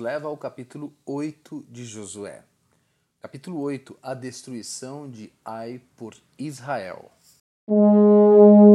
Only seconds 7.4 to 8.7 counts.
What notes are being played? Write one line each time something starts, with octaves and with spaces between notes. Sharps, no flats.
G#3